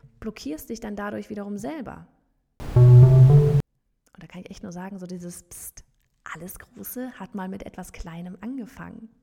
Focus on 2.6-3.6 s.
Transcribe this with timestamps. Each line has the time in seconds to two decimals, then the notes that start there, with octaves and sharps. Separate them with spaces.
2.76 B2
3.03 C3
3.30 D3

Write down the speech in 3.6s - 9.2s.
Und da kann ich echt nur sagen, so dieses Psst, alles Große hat mal mit etwas Kleinem angefangen.